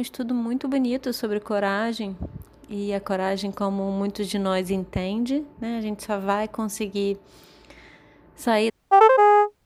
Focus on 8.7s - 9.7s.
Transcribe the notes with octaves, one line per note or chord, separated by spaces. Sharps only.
G4
A4
C5
G#4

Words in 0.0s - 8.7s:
estudo muito bonito sobre coragem e a coragem, como muitos de nós entende, né? A gente só vai conseguir sair